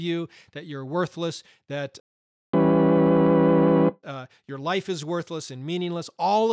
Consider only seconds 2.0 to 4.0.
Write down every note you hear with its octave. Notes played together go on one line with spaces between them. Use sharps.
E3 G3 C#4 B4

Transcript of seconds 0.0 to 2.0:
you, that you're worthless, that